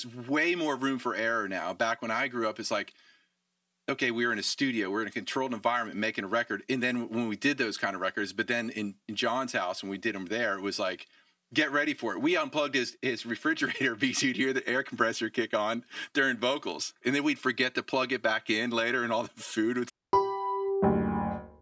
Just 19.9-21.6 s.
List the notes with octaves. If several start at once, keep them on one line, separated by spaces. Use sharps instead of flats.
G4 B5
F#1 D2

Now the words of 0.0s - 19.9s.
way more room for error now. Back when I grew up, it's like okay, we were in a studio, we are in a controlled environment making a record. And then when we did those kind of records, but then in, in John's house, when we did them there, it was like, get ready for it. We unplugged his, his refrigerator because you'd hear the air compressor kick on during vocals. And then we'd forget to plug it back in later and all the food would